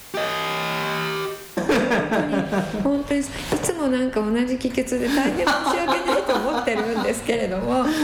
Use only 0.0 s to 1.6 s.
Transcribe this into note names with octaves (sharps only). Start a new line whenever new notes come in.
G4 D#5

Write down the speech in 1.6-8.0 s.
本当に。本当に。いつもなんか同じ帰結で大変申し訳ないと思ってるんですけれども